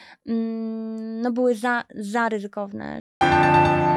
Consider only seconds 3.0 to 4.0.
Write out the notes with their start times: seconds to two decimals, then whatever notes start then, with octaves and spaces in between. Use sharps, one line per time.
3.21 F2 D3 F3 G5
3.32 A5
3.43 A5
3.54 A5
3.65 A5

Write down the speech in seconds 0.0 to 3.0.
mm, no były za, za ryzykowne,